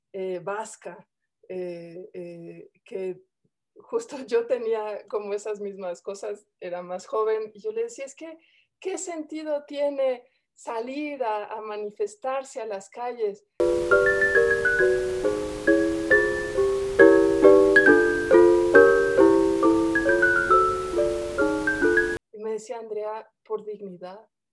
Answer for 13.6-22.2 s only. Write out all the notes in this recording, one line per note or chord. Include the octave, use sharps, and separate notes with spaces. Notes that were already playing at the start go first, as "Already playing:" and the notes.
Already playing: F4 G#4 B4 D5
G4 B4 D5 F6
A6
A6
G4 A#4 D5 G#6
G#6
F#6
F#4 B4 D5 G#6
D#4 G#4 C5
E4 G#4 C#5 G#6
F4 G#4 C5 A6
G4 C5
E4 G4 A#4 C#5 G#6
D#4 G4 B4 D5
G#6
D4 F4 A4 G6
F4 A4 C5
D4 G4 A#4 C#5 G6
E4 G4 C5
E4 A4 C5 D6
G#6
F4 A4 C#5 G6
F#6
F6
F#4 A4 C5 E6
F4 A4 D5
D#4 G#4 C#5 F6
G6
D4 F4 A4 F#6
G#6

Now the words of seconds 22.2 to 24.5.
Y me decía, Andrea, por dignidad,